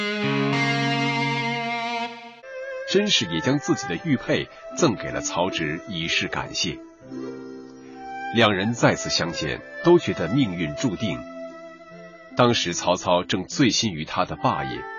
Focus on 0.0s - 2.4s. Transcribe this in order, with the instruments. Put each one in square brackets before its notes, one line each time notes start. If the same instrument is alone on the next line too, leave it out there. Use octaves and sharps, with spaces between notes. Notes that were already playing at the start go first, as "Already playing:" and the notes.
Already playing: [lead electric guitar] G#3
[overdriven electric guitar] C#3
[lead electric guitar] A#3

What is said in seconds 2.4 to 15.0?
甄氏也将自己的玉佩赠给了曹植，以示感谢。两人再次相见，都觉得命运注定。当时曹操正醉心于他的霸业。